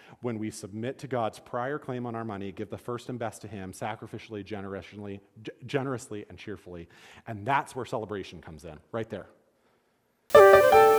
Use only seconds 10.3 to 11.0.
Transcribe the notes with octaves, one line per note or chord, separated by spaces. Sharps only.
A4 D5
G4
D5
C5
A4 G5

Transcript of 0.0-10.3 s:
when we submit to God's prior claim on our money, give the first and best to Him, sacrificially, generously, generously, and cheerfully. And that's where celebration comes in, right there.